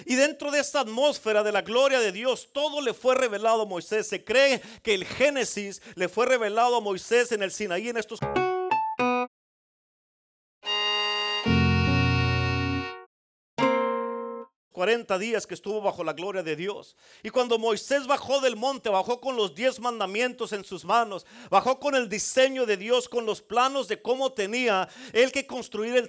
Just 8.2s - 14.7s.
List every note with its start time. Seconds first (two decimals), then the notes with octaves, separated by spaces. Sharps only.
8.22 C#2
8.36 F#4
8.71 A5
8.99 B3
10.64 G#3 A#5
11.46 F2 C3 A3 F#4 A#4
11.86 F2 B2 C#4
13.58 A#3 C4 C5